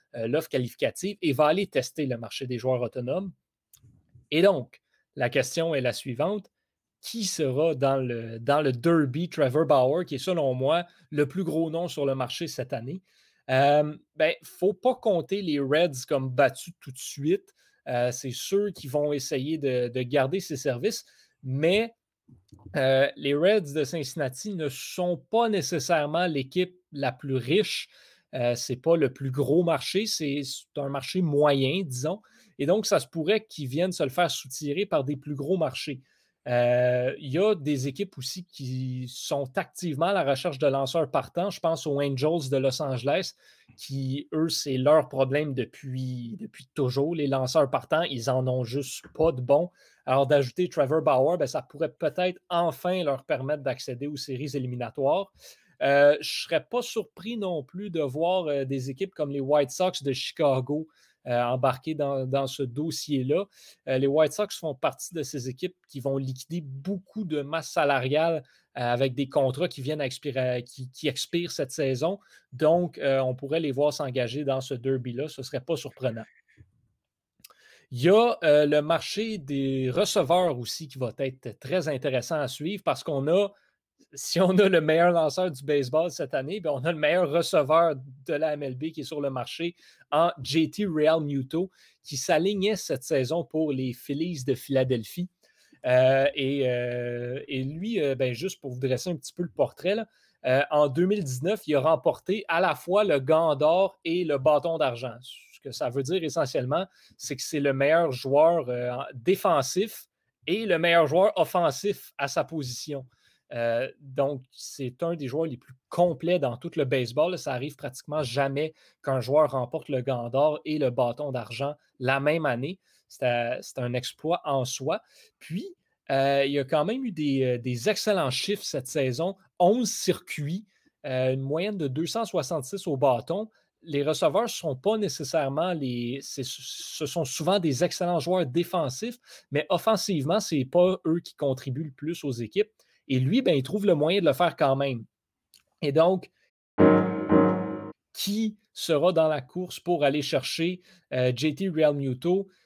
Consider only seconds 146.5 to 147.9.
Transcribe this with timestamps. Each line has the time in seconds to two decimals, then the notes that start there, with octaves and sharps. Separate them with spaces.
146.78 G#2 D#3 F#3 C#4
147.29 G#2 D#3 F#3 C#4